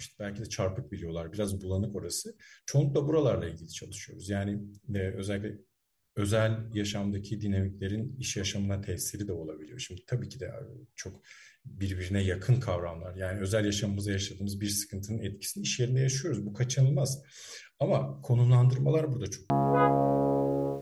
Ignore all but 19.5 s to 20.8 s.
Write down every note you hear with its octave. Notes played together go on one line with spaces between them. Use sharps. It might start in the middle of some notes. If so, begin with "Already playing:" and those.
Already playing: C#2 C#3
G#4 B4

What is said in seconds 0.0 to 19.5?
işte belki de çarpık biliyorlar. Biraz bulanık orası. Çoğunlukla buralarla ilgili çalışıyoruz. Yani e, özellikle özel yaşamdaki dinamiklerin iş yaşamına tesiri de olabiliyor. Şimdi tabii ki de çok birbirine yakın kavramlar. Yani özel yaşamımızda yaşadığımız bir sıkıntının etkisini iş yerinde yaşıyoruz. Bu kaçınılmaz. Ama konumlandırmalar burada çok